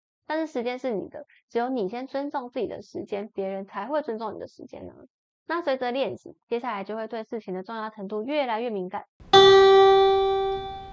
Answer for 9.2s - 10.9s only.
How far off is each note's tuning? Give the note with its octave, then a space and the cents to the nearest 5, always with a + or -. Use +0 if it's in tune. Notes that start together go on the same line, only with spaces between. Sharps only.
G4 -15